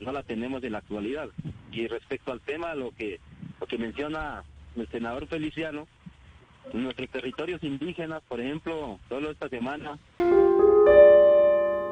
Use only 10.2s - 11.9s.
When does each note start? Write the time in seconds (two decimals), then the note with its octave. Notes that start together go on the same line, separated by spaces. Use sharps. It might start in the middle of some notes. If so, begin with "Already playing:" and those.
Already playing: F4
10.31 G4
10.59 G#4
10.86 D5